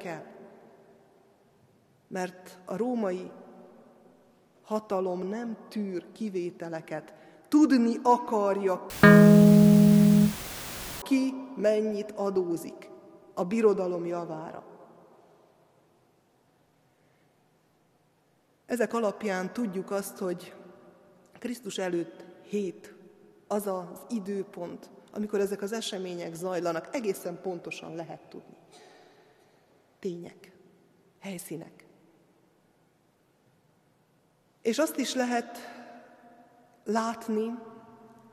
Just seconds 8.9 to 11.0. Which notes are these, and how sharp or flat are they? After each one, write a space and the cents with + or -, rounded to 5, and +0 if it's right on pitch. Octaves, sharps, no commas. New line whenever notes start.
E3 +0 G#3 +0